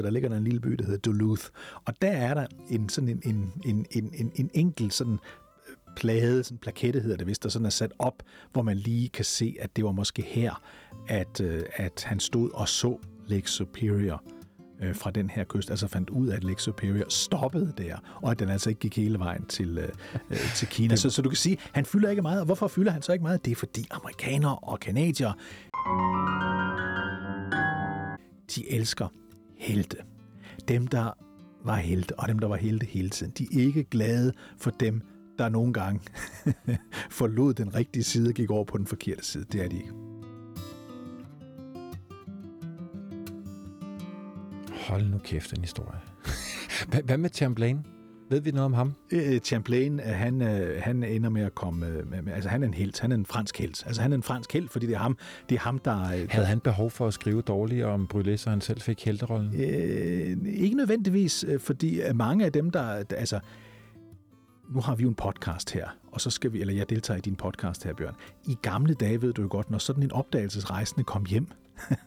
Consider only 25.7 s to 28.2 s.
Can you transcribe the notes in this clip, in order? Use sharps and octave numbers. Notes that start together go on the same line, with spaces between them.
C6
F#2 B5 C#6
A#5 C6
D3 D6 E6
D#6 F6
F#2 F6 G6
F6 G6
F#2
F#6 G#6
G2 F6 G6
G2
D#3 F#6 G#6
G2